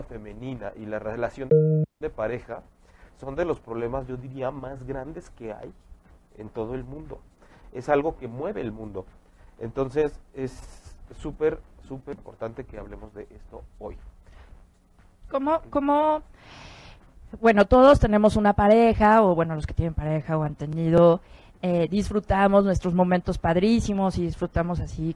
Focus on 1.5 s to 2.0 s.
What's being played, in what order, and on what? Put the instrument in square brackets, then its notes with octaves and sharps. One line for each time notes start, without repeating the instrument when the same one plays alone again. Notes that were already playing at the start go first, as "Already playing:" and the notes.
[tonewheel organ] D#3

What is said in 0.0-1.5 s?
femenina y la relación